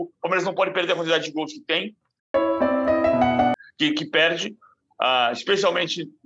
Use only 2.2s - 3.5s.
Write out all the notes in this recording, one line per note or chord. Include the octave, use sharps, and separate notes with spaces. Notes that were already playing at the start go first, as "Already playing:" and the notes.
E4 C#5
C4 D5
E4 D#5
E5
B2
F#5
D4 F#5